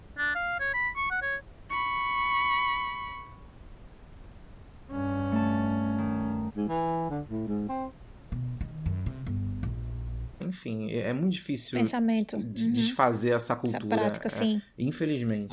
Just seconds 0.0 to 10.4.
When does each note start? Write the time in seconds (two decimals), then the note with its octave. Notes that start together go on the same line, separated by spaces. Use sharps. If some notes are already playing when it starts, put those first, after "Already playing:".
0.18 D4
0.35 F5
0.60 C#5
0.74 B5
0.96 C#6
1.11 F#5
1.22 C#5
1.70 B5 C#6
4.91 G2 C#4
5.32 A3 A5
5.98 D#3
6.56 G#2
6.68 E3
7.10 D3
7.29 A2
7.48 G#2
7.69 C4
8.32 B2
8.61 D#3
8.86 F#2
9.06 C3
9.27 G1
9.63 A#1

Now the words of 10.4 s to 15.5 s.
Enfim, é, é muito difícil Pensamento. de Uhum. desfazer essa Essa cultura. prática, É, sim. infelizmente.